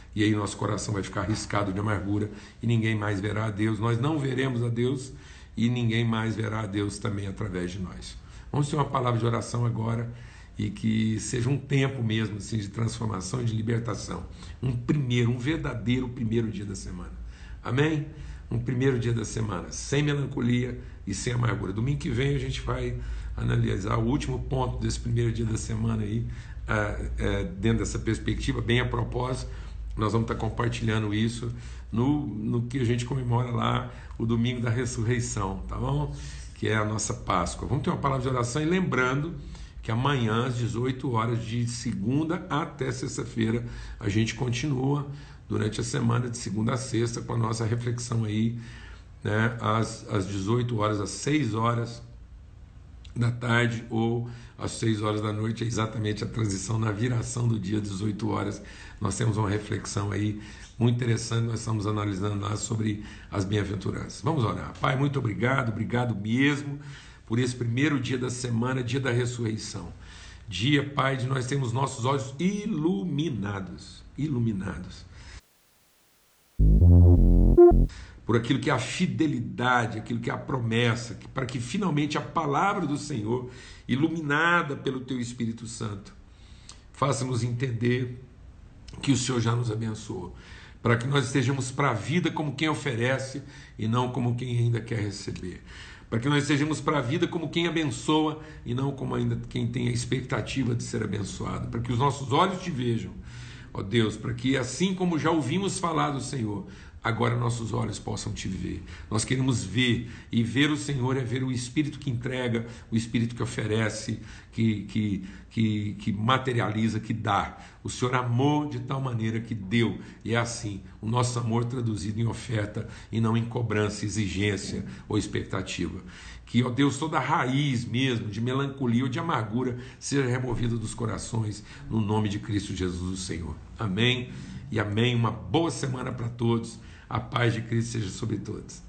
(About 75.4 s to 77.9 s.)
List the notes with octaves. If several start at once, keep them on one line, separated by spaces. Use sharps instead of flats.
G#1
F2
F1
F4
F1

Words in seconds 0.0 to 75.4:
E aí nosso coração vai ficar riscado de amargura e ninguém mais verá a Deus. Nós não veremos a Deus e ninguém mais verá a Deus também através de nós. Vamos ter uma palavra de oração agora e que seja um tempo mesmo assim, de transformação e de libertação. Um primeiro, um verdadeiro primeiro dia da semana. Amém? Um primeiro dia da semana, sem melancolia e sem amargura. Domingo que vem a gente vai analisar o último ponto desse primeiro dia da semana aí, uh, uh, dentro dessa perspectiva, bem a propósito. Nós vamos estar compartilhando isso no, no que a gente comemora lá, o domingo da ressurreição, tá bom? Que é a nossa Páscoa. Vamos ter uma palavra de oração e lembrando que amanhã, às 18 horas, de segunda até sexta-feira, a gente continua durante a semana, de segunda a sexta, com a nossa reflexão aí, né, às, às 18 horas, às 6 horas da tarde ou às 6 horas da noite, é exatamente a transição na viração do dia, 18 horas. Nós temos uma reflexão aí muito interessante, nós estamos analisando lá sobre as bem-aventuranças. Vamos orar. Pai, muito obrigado, obrigado mesmo por esse primeiro dia da semana, dia da ressurreição. Dia, Pai, de nós termos nossos olhos iluminados, iluminados